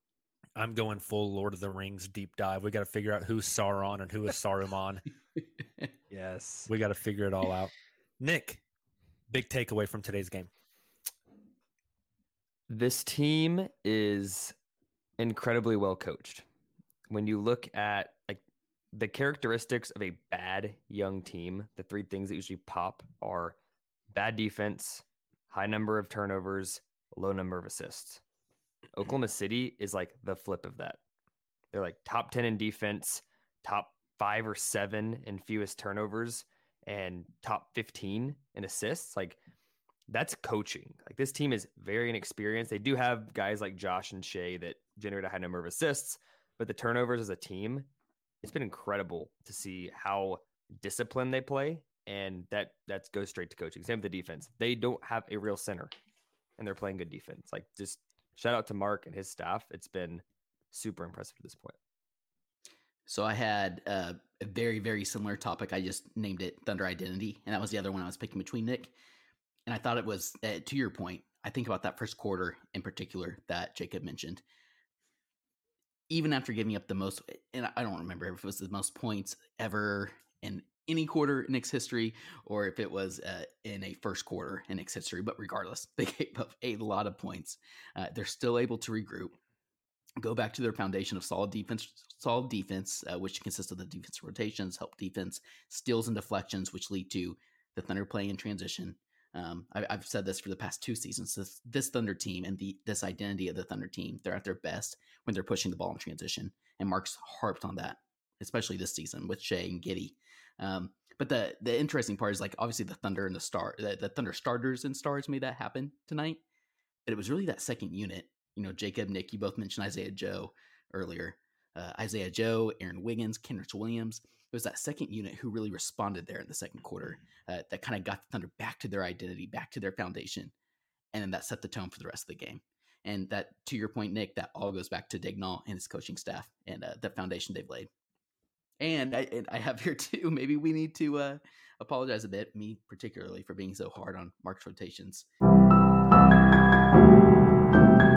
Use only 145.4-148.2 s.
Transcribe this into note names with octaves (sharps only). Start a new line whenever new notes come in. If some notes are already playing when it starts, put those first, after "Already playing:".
Already playing: C2 C3 E3 G3
E6
C2 C3 E3 G3 E6
G#6
G#6
G#6
E1 D2 C3 D#3 G3
E1 D2 C3 D#3 G3 G6
G#6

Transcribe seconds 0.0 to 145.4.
I'm going full Lord of the Rings deep dive. We got to figure out who's Sauron and who is Saruman. Yes. we got to figure it all out. Nick, big takeaway from today's game. This team is incredibly well coached. When you look at like the characteristics of a bad young team, the three things that usually pop are bad defense, high number of turnovers, low number of assists. Oklahoma City is like the flip of that. They're like top 10 in defense, top five or seven in fewest turnovers, and top 15 in assists. Like that's coaching. Like this team is very inexperienced. They do have guys like Josh and Shea that generate a high number of assists, but the turnovers as a team, it's been incredible to see how disciplined they play. And that that goes straight to coaching. Same with the defense. They don't have a real center and they're playing good defense. Like just shout out to Mark and his staff. It's been super impressive to this point. So I had uh, a very, very similar topic. I just named it Thunder Identity, and that was the other one I was picking between Nick. And I thought it was uh, to your point. I think about that first quarter in particular that Jacob mentioned. Even after giving up the most, and I don't remember if it was the most points ever in any quarter in Knicks history, or if it was uh, in a first quarter in Knicks history. But regardless, they gave up a lot of points. Uh, they're still able to regroup go back to their foundation of solid defense, solid defense, uh, which consists of the defense rotations, help defense, steals and deflections, which lead to the Thunder playing in transition. Um, I, I've said this for the past two seasons. This, this Thunder team and the this identity of the Thunder team, they're at their best when they're pushing the ball in transition. And Mark's harped on that especially this season with Shai and Giddey. Um, but the the interesting part is like obviously the Thunder and the Star, the, the Thunder starters and stars made that happen tonight. But it was really that second unit. You know, Jacob, Nick, you both mentioned Isaiah Joe earlier. Uh, Isaiah Joe, Aaron Wiggins, Kenrich Williams. It was that second unit who really responded there in the second quarter uh, that kind of got the Thunder back to their identity, back to their foundation. And then that set the tone for the rest of the game. And that, to your point, Nick, that all goes back to Daigneault and his coaching staff and uh, the foundation they've laid. And I, and I, have here too. Maybe we need to uh, apologize a bit, me particularly, for being so hard on Mark's rotations